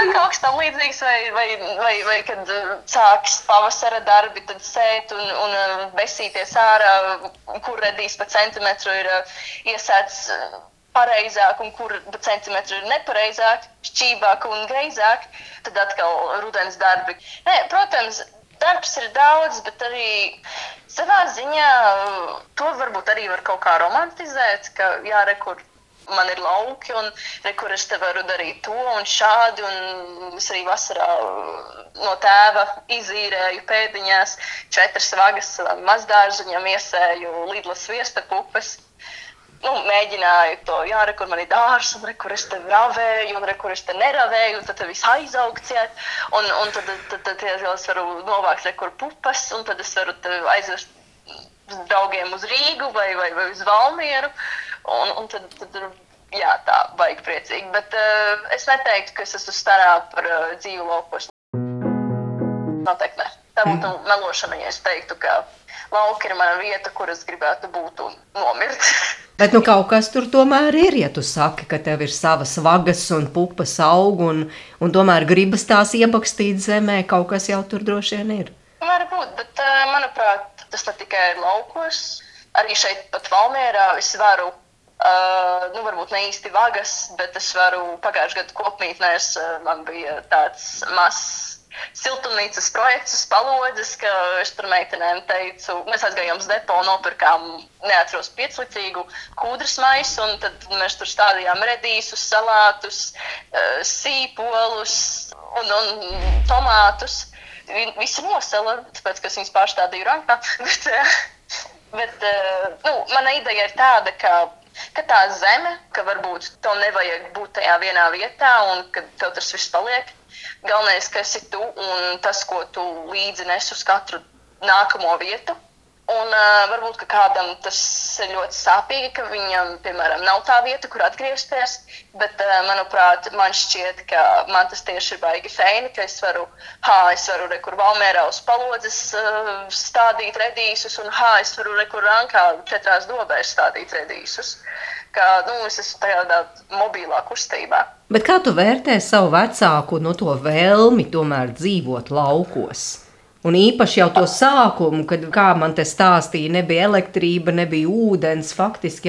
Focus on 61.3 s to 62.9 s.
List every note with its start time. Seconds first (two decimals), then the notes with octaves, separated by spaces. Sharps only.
61.53 B2
61.81 G#3 B3
62.09 B2
62.39 G#3 B3
62.67 D#3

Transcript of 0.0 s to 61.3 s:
kaut kas tam līdzīgs, vai, vai, vai, vai kad uh, sāks pavasara darbi, tad sēt un, un uh, besīties ārā, kur redīs pa centimetru ir uh, iesēts pareizāk un kur pa centimetru ir nepareizāk, šķībāk un greizāk, tad atkal rudens darbi. Nē, protams, darbs ir daudz, bet arī savā ziņā uh, to varbūt arī var kaut kā romantizēt, ka jā, rekur man ir lauki, un re, kur es te varu darīt to un šādi. Un es arī vasarā uh, no tēva izīrēju pēdiņās četras vagas viņam iesēju lidlas viesta pupes. Nu, mēģināju to, jā, re, kur man ir dārsts, un re, kur es te ravēju, un re, kur es te neravēju, un tad viss aizaugts. Jā, un, un tad, tad, tad, tad es varu novākt, re, kur pupas, un tad es varu aizvest draugiem uz Rīgu vai, vai, vai uz Valmieru. Un, un tad, tad jā, tā baigi priecīgi. Bet uh, es neteiktu, ka es esmu starā par uh, dzīvu laukos.